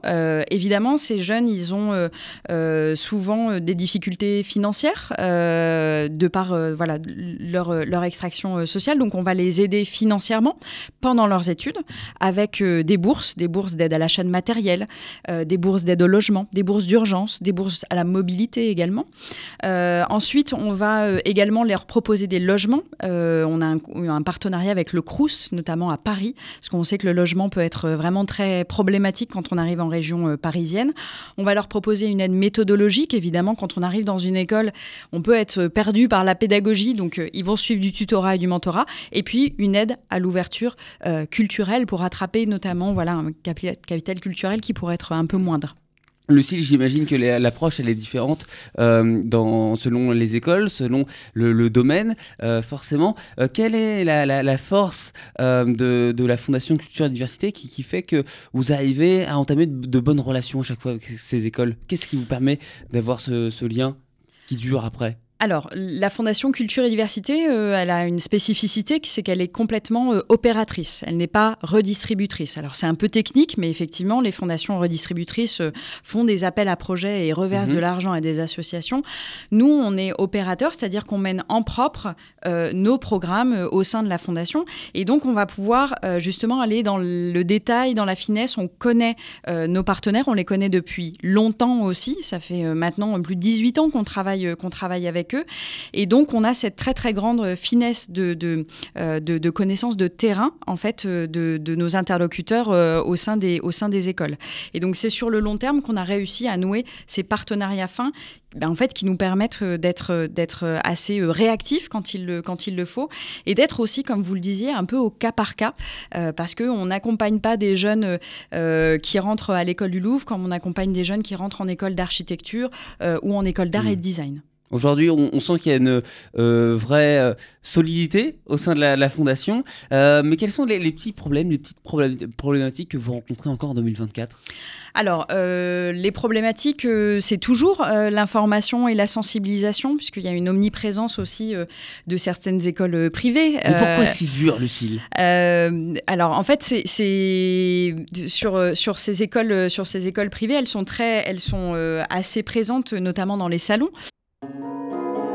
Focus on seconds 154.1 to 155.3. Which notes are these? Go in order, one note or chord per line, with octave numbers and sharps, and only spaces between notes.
C#3
A#4 B4
G#3 F4 G#4 B4
D3 G#3 F#5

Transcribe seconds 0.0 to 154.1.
Euh, évidemment, ces jeunes, ils ont euh, euh, souvent des difficultés financières de par voilà, leur, extraction sociale. Donc, on va les aider financièrement pendant leurs études avec des bourses, des bourses d'aide à l'achat de matériel, des bourses d'aide au logement, des bourses d'urgence, des bourses à la mobilité également. ensuite, on va également leur proposer des logements. on a un, un partenariat avec le Crous, notamment à Paris, parce qu'on sait que le logement peut être vraiment très quand on arrive en région euh, parisienne. On va leur proposer une aide méthodologique, évidemment, quand on arrive dans une école, on peut être perdu par la pédagogie, donc euh, ils vont suivre du tutorat et du mentorat, et puis une aide à l'ouverture euh, culturelle pour attraper notamment voilà, un capital culturel qui pourrait être un peu moindre. Lucille, j'imagine que l'approche elle est différente euh, dans, selon les écoles, selon le, domaine. Euh, forcément, euh, quelle est la, force de, la Fondation Culture et Diversité qui, fait que vous arrivez à entamer de, bonnes relations à chaque fois avec ces écoles? Qu'est-ce qui vous permet d'avoir ce lien qui dure après? Alors, la Fondation Culture et Diversité, euh, elle a une spécificité, c'est qu'elle est complètement euh, opératrice. Elle n'est pas redistributrice. Alors, c'est un peu technique, mais effectivement, les fondations redistributrices euh, font des appels à projets et reversent mhm. de l'argent à des associations. Nous, on est opérateur, c'est-à-dire qu'on mène en propre nos programmes au sein de la Fondation. Et donc, on va pouvoir justement aller dans le détail, dans la finesse. On connaît nos partenaires, on les connaît depuis longtemps aussi. Ça fait maintenant plus de 18 ans qu'on travaille, qu'on travaille avec et donc, on a cette très, très grande finesse de, de, euh, de, connaissance de terrain, en fait, euh, de, de nos interlocuteurs euh, au, sein des, au sein des écoles. Et donc, c'est sur le long terme qu'on a réussi à nouer ces partenariats fins ben, en fait, qui nous permettent d'être d'être assez réactifs quand il le quand il le faut et d'être aussi, comme vous le disiez, un peu au cas par cas, parce que on n'accompagne pas des jeunes qui rentrent à l'école du Louvre comme on accompagne des jeunes qui rentrent en école d'architecture ou en école d'art et de mmh. design. Aujourd'hui, on, sent qu'il y a une euh, vraie euh, solidité au sein de la, fondation. Euh, mais quels sont les, petits problèmes, les petites problématiques que vous rencontrez encore en 2024 alors, les problématiques, c'est toujours l'information et la sensibilisation, puisqu'il y a une omniprésence aussi de certaines écoles privées. Mais pourquoi si dur, Lucille? Alors, en fait, c'est sur sur ces écoles sur ces écoles privées, elles sont très, elles sont assez présentes, notamment dans les salons,